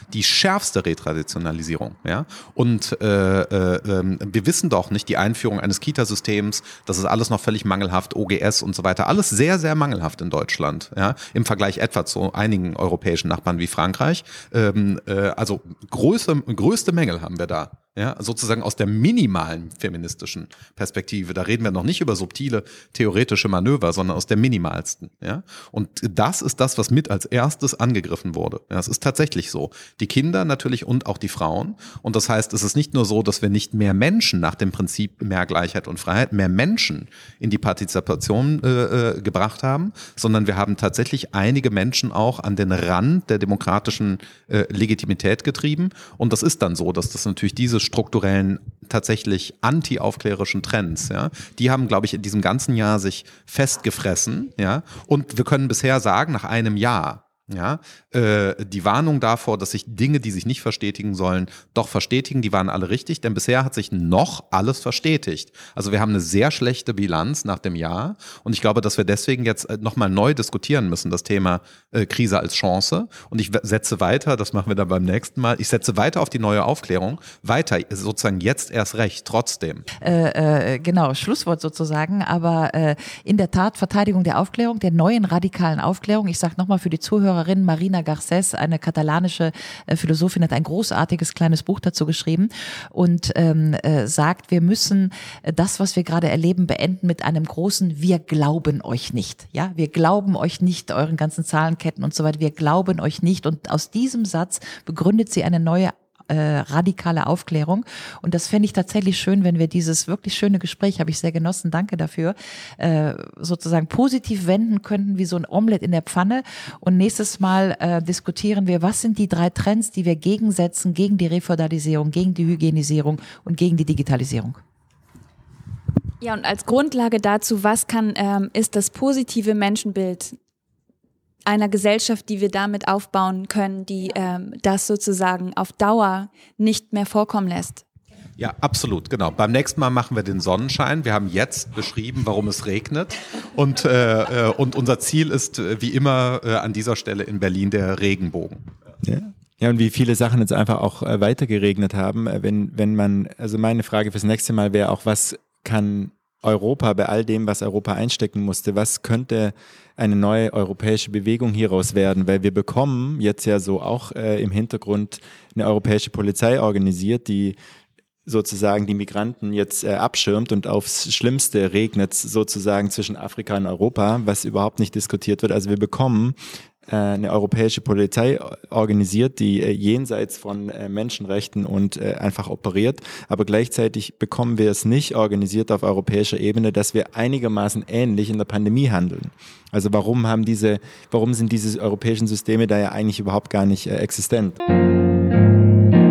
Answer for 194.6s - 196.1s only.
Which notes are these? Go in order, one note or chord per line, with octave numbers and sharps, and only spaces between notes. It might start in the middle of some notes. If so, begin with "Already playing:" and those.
Already playing: F4
F#2 F3 A#3
G#2 F3 A#3
F3 A#3 D#4